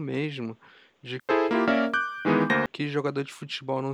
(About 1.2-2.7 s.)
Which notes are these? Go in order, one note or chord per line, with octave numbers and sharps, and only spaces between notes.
E4 G#4 A4 C5
A#3 E4 F4 G4
A#3 C#4 A#4 D5 E5 F5
D6 F#6 G6
D#3 E3 G#3 B3 D#4
D2 A#3 C5 G6 A#6